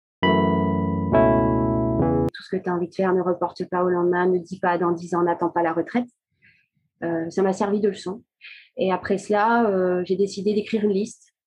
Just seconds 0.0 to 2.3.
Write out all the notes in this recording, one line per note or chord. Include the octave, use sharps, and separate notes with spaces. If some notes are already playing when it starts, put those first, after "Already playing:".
F#2 E3 A3 B5
C#2 B2 A3 C#4 E4
E2 C#3 E3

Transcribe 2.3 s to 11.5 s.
tout ce que tu as envie de faire, ne reporte pas au lendemain, ne dis pas dans 10 ans, n'attends pas la retraite. Euh, ça m'a servi de leçon. Et après cela, j'ai décidé d'écrire une liste,